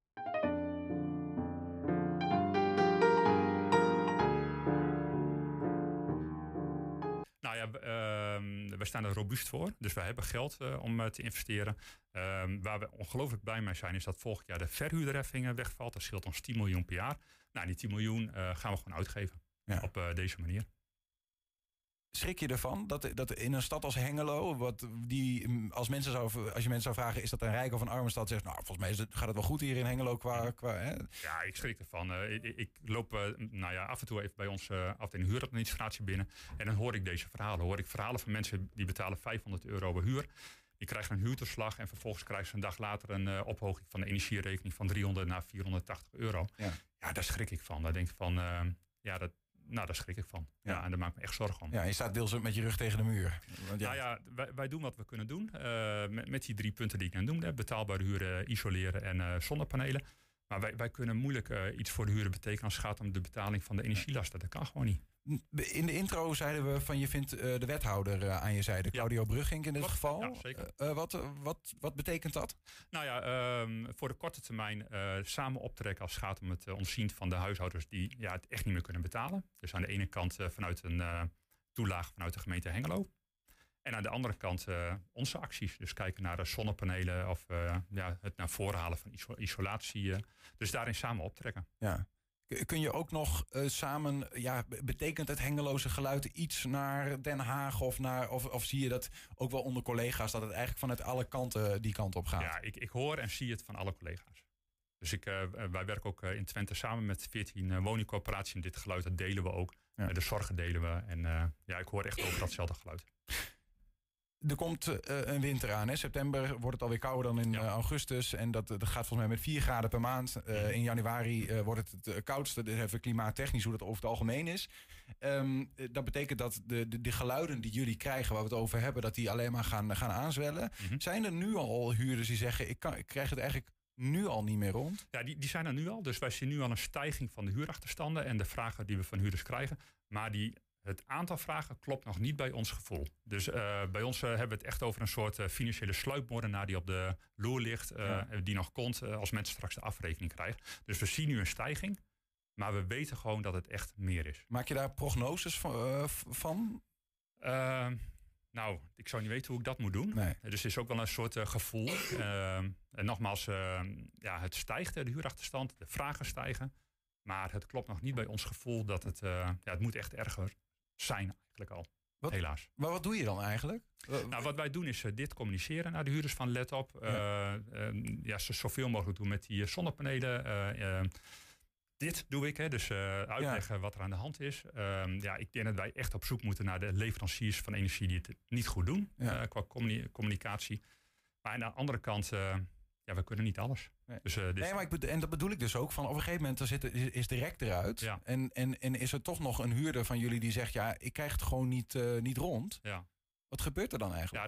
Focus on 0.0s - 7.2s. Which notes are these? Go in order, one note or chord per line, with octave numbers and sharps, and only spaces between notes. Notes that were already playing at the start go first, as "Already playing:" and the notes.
G5
F5
D#5
F2 D4 D5
D3 F3
F2
D3 F3
G5
G2 F4 F5
G4 G5
F3 G4 G5
A#4 A#5
A#5
G2 G#4 G#5
F3 A#4 A#5
A#5
D2 G#4 G#5
D3 F3
D2
D3 F3
D#2
D3 F3
G#4 G#5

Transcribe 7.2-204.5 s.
Nou ja, we, ehm, we staan er robuust voor. Dus wij hebben geld om te investeren. Ehm, waar we ongelooflijk blij mee zijn, is dat volgend jaar de verhuurderheffing wegvalt. Dat scheelt ons 10 miljoen per jaar. Nou, die 10 miljoen gaan we gewoon uitgeven. Op deze manier. Schrik je ervan dat, dat in een stad als Hengelo, wat die, als, mensen zou, als je mensen zou vragen, is dat een rijke of een arme stad, zegt, nou, volgens mij het, gaat het wel goed hier in Hengelo qua. qua hè? Ja, ik schrik ervan. Eh, ik, ik loop eh, nou ja, af en toe even bij onze afdeling huuradministratie binnen. En dan hoor ik deze verhalen. Hoor ik verhalen van mensen die betalen 500 euro per huur. Die krijgen een huurtoeslag en vervolgens krijgen ze een dag later een eh, ophoging van de energierekening van 300 naar 480 euro. Ja. Ja, daar schrik ik van. Daar denk ik van, eh, ja, dat, nou, daar schrik ik van. Ja. Ja. en daar maak ik me echt zorgen om. Ja, je staat deels met je rug tegen de muur. Want ja, Nou ja, wij, wij doen wat we kunnen doen. met, met die drie punten die ik net noemde. Betaalbare huren, isoleren en eh, zonnepanelen. Maar wij, wij kunnen moeilijk eh, iets voor de huren betekenen als het gaat om de betaling van de energielasten. Dat kan gewoon niet. In de intro zeiden we van je vindt eh, de wethouder eh, aan je zijde, Claudio Brugging in dit geval. Ja, zeker. Wat, wat, wat betekent dat? Nou ja, ehm, voor de korte termijn samen optrekken als het gaat om het ontzien van de huishoudens die ja, het echt niet meer kunnen betalen. Dus aan de ene kant vanuit een toelage vanuit de gemeente Hengelo. En aan de andere kant eh, onze acties. Dus kijken naar de zonnepanelen of eh, ja, het naar voren halen van iso- isolatie. eh. dus daarin samen optrekken. Ja. Kun je ook nog eh, samen, ja, betekent het hengeloze geluid iets naar Den Haag? Of, naar, of, of zie je dat ook wel onder collega's, dat het eigenlijk vanuit alle kanten die kant op gaat? Ja, ik, ik hoor en zie het van alle collega's. Dus ik, eh, wij werken ook eh, in Twente samen met 14 eh, woningcorporaties. En dit geluid dat delen we ook. Ja. Eh, de zorgen delen we. En eh, ja, ik hoor echt over datzelfde geluid. Er komt eh, een winter aan. Hè? September wordt het alweer kouder dan in Ja. eh, augustus. En dat, dat gaat volgens mij met 4 graden per maand. Eh, in januari wordt het het koudste. Dus even klimaattechnisch hoe dat over het algemeen is. Ehm, eh, dat betekent dat de, de, de geluiden die jullie krijgen, waar we het over hebben, dat die alleen maar gaan, gaan aanzwellen. Mhm. Zijn er nu al huurders die zeggen: ik, kan, ik krijg het eigenlijk nu al niet meer rond? Ja, die, die zijn er nu al. Dus wij zien nu al een stijging van de huurachterstanden en de vragen die we van huurders krijgen. Maar die, het aantal vragen klopt nog niet bij ons gevoel. Dus eh, bij ons eh, hebben we het echt over een soort eh, financiële sluipmoordenaar die op de loer ligt. Ja. Die nog komt als mensen straks de afrekening krijgen. Dus we zien nu een stijging. Maar we weten gewoon dat het echt meer is. Maak je daar prognoses van? van? Ehm, nou, ik zou niet weten hoe ik dat moet doen. Nee. Dus het is ook wel een soort gevoel. Ehm, en nogmaals, ehm, ja, het stijgt, de huurachterstand, de vragen stijgen. Maar het klopt nog niet bij ons gevoel dat het, ja, het moet echt erger zijn eigenlijk al. Wat? Helaas. Maar wat doe je dan eigenlijk? Eh, Nou, wat wij doen is eh, dit communiceren naar de huurders van Let op. Eh, eh, ja, zo- zoveel mogelijk doen met die eh, zonnepanelen. Eh, eh, dit doe ik, hè, dus eh, uitleggen wat er aan de hand is. Ehm, ja, ik denk dat wij echt op zoek moeten naar de leveranciers van energie die het niet goed doen Ja. eh, qua communi- communicatie. Maar aan de andere kant, eh, ja, we kunnen niet alles. Nee. Dus, eh, dit- Nee, maar ik en dat bedoel ik dus ook. Van op een gegeven moment dan zit, is, is de rek eruit. Ja. En, en, en is er toch nog een huurder van jullie die zegt... ja, ik krijg het gewoon niet, eh, niet rond. ja. Wat gebeurt er dan eigenlijk?